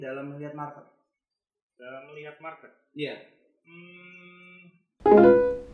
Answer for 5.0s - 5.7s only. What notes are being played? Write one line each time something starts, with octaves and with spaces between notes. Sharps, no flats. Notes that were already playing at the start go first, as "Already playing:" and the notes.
G#4
G#3
F4
B4